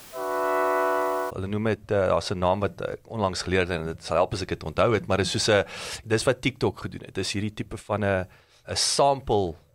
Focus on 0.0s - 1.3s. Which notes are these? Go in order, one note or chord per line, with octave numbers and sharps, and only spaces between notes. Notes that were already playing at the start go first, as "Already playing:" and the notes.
D4 F#4 B4 E5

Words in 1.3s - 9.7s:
Hulle noem dit uh, daar's 'n naam wat ek onlangs geleer het en dit sal help as ek dit onthou het, maar dit is soos 'n dis wat TikTok gedoen het. Dit is hierdie tipe van 'n 'n sample,